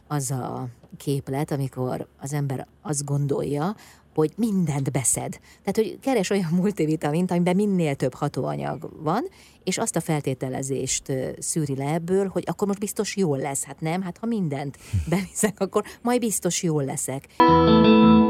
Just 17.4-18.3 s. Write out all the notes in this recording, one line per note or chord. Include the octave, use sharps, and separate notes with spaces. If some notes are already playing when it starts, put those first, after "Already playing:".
Already playing: B3 E4
E2
A3
A3
E2